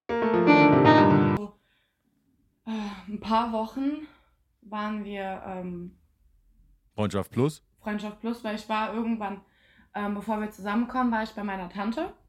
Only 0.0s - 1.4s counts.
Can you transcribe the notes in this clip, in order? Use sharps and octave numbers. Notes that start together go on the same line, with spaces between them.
A#3
A3
F3
D#3 D4
D3
C3
A#2 D#4
G2
D3